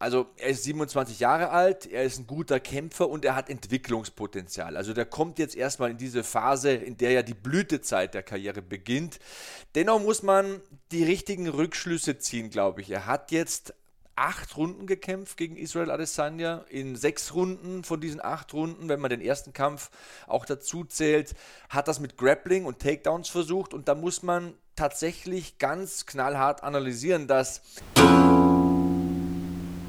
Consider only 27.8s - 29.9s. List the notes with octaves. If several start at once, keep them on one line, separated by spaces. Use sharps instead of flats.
F2 B3 C#4 E4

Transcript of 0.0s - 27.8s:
Also er ist 27 Jahre alt, er ist ein guter Kämpfer und er hat Entwicklungspotenzial. Also der kommt jetzt erstmal in diese Phase, in der ja die Blütezeit der Karriere beginnt. Dennoch muss man die richtigen Rückschlüsse ziehen, glaube ich. Er hat jetzt acht Runden gekämpft gegen Israel Adesanya. In sechs Runden von diesen acht Runden, wenn man den ersten Kampf auch dazu zählt, hat das mit Grappling und Takedowns versucht. Und da muss man tatsächlich ganz knallhart analysieren, dass